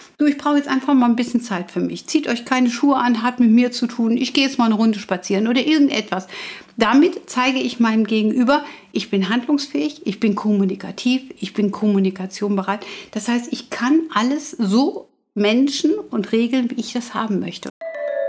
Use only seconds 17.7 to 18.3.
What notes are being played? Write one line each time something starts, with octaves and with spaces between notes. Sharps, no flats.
E5
D5
C#5